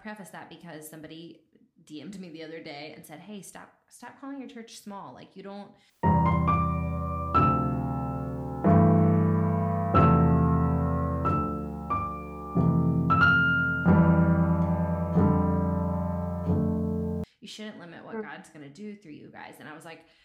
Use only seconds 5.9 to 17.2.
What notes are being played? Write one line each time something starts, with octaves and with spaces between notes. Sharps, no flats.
E2 C3 G3 A#5
C6
D6
D2 C3 F3 E6
G2 E3 A3
E2 C3 F3 A3 E6
D2 D3 F3 E6
D6
F2 C3 E3 A3
E6
F6
F2 E3 G3
F2 D3 G3
F2 D3 A3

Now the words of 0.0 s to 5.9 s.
preface that because somebody DM'd me the other day and said, "Hey, stop stop calling your church small. Like you don't